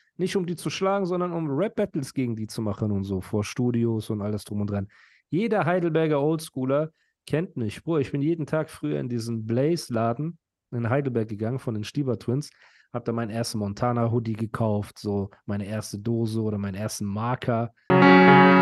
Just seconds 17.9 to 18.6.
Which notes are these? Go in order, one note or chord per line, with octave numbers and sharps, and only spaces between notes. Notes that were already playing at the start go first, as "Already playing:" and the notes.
Already playing: C#3 F#3
C#4
C#3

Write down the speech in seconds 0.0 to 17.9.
nicht um die zu schlagen, sondern um Rap-Battles gegen die zu machen und so, vor Studios und alles drum und dran. Jeder Heidelberger Oldschooler kennt mich. Bruder, ich bin jeden Tag früher in diesen Blaze-Laden in Heidelberg gegangen von den Stieber Twins, hab da meinen ersten Montana-Hoodie gekauft, so meine erste Dose oder meinen ersten Marker,